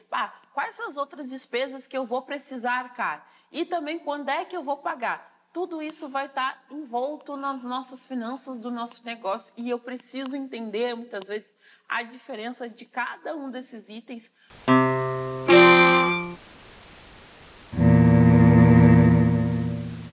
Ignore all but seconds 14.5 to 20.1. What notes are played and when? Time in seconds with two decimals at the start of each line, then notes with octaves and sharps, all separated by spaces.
14.68 C3
15.49 F3 C4 F4 D5 D6
17.75 E2 A#2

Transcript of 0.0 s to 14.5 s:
Bah, quais as outras despesas que eu vou precisar, cara? E também quando é que eu vou pagar? Tudo isso vai estar envolto nas nossas finanças do nosso negócio e eu preciso entender muitas vezes a diferença de cada um desses itens